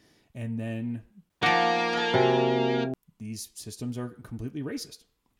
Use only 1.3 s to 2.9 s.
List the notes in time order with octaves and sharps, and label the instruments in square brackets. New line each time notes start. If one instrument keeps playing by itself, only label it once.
[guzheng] F3 D#4 [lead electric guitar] A#3 [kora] F#5 [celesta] D6 A#6
[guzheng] A4 D#5
[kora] C3 [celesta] F#4 G#5